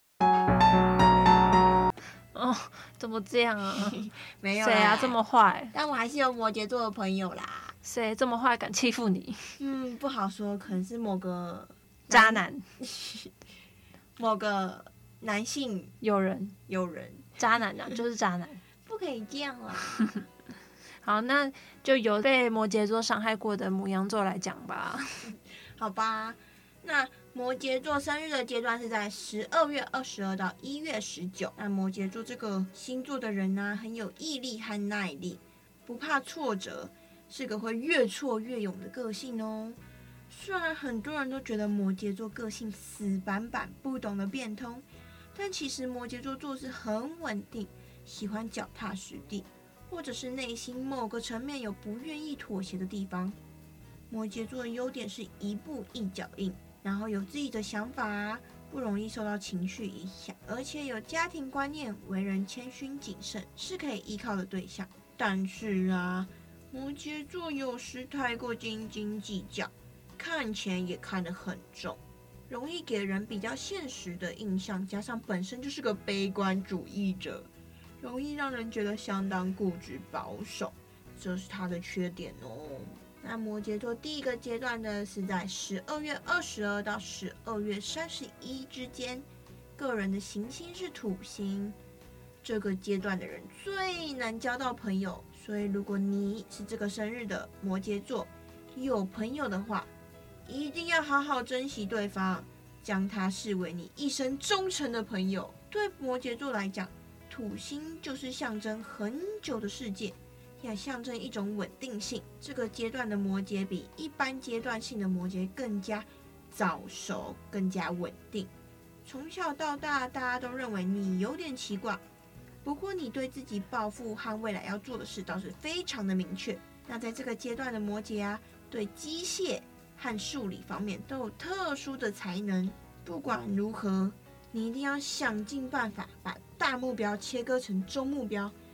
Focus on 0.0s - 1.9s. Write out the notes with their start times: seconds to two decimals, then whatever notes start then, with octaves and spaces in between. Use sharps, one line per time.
0.20 F#3 G#5
0.48 B1
0.61 A5
0.73 F#3
0.99 B1 A#5
1.26 F#3 A5
1.53 F#3 A#5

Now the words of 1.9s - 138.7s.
哦，怎么这样啊？没有谁啊这么坏？但我还是有摩羯座的朋友啦。谁这么坏敢欺负你？嗯，不好说，可能是某个渣男，某个男性有人有人。渣男啊，就是渣男，不可以这样啊！好，那就由被摩羯座伤害过的母羊座来讲吧。好吧，那摩羯座生日的阶段是在十二月二十二到一月十九。那摩羯座这个星座的人呢、很有毅力和耐力，不怕挫折，是个会越挫越勇的个性哦。虽然很多人都觉得摩羯座个性死板板，不懂得变通。但其实摩羯座做事很稳定，喜欢脚踏实地，或者是内心某个层面有不愿意妥协的地方。摩羯座的优点是一步一脚印，然后有自己的想法，不容易受到情绪影响，而且有家庭观念，为人谦逊谨慎，是可以依靠的对象。但是啊，摩羯座有时太过斤斤计较，看钱也看得很重。容易给人比较现实的印象，加上本身就是个悲观主义者，容易让人觉得相当固执保守，这是他的缺点哦。那摩羯座第一个阶段呢，是在十二月二十二到十二月三十一之间，个人的行星是土星，这个阶段的人最难交到朋友，所以如果你是这个生日的摩羯座，有朋友的话。一定要好好珍惜对方，将他视为你一生忠诚的朋友。对摩羯座来讲，土星就是象征很久的世界，也象征一种稳定性。这个阶段的摩羯比一般阶段性的摩羯更加早熟，更加稳定。从小到大，大家都认为你有点奇怪，不过你对自己抱负和未来要做的事倒是非常的明确。那在这个阶段的摩羯啊，对机械。和数理方面都有特殊的才能。不管如何，你一定要想尽办法把大目标切割成中目标，